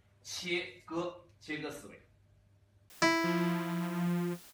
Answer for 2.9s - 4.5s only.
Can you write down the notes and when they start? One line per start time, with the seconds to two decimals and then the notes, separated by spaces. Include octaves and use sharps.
3.02 E4
3.24 F3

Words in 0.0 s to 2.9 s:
切割切割思维。